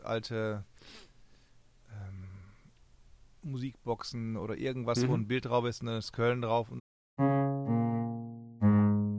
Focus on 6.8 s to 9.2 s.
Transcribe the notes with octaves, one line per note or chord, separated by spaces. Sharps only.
C#3
A#2
G#2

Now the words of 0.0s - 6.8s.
alte ähm, Musikboxen oder irgendwas, wo Mhm. ein Bild drauf ist und dann ist Köln drauf und